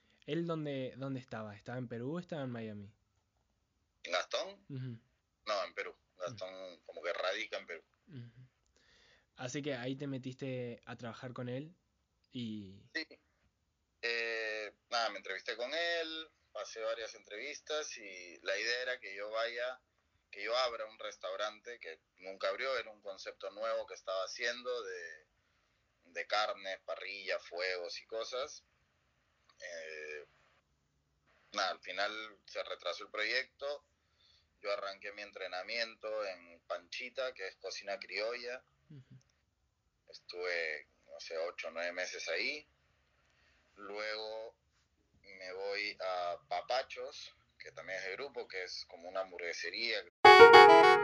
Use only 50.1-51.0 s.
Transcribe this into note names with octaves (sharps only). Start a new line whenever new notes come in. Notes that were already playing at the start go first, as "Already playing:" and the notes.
F#4 G#4
A#4
F#4 G#4
E4
F#4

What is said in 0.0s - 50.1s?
¿Él dónde, dónde estaba? ¿Estaba en Perú o estaba en Miami? ¿Gastón? No, en Perú. Gastón como que radica en Perú. Así que ahí te metiste a trabajar con él y... Sí. Eh, nada, me entrevisté con él, pasé varias entrevistas y la idea era que yo vaya, que yo abra un restaurante que nunca abrió, era un concepto nuevo que estaba haciendo de, de carne, parrilla, fuegos y cosas. Eh, nada, al final se retrasó el proyecto yo arranqué mi entrenamiento en Panchita, que es cocina criolla. Estuve, no sé, ocho o nueve meses ahí. Luego me voy a Papachos, que también es de grupo, que es como una hamburguesería, que